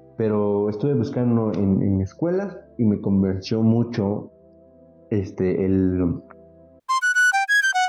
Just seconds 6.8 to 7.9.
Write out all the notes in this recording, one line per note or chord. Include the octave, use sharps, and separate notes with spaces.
C6
F#6
F#6
G5
G#6
G6
F#5